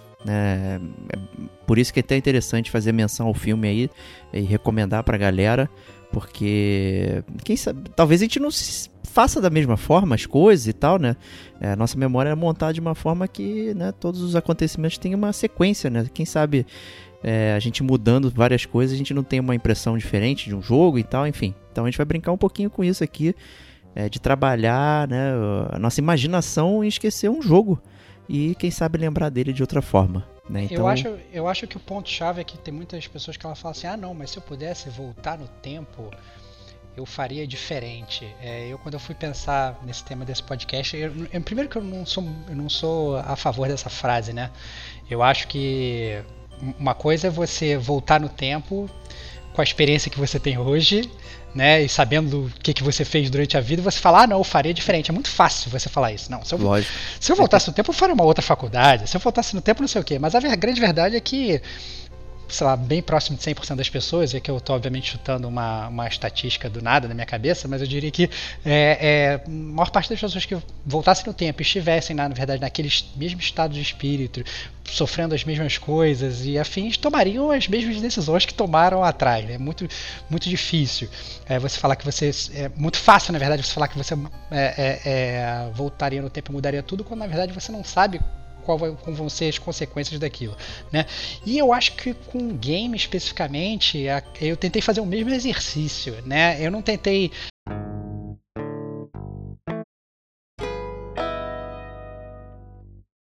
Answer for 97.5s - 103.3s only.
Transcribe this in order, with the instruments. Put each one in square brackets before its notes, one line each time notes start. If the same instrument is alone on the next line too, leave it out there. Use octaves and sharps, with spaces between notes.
[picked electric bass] G1 G#2
A2 D3
G1
E3 F3 A3
[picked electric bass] G1 [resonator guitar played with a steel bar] F3 G#4 B4
[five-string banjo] B3 E4 [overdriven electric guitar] D#5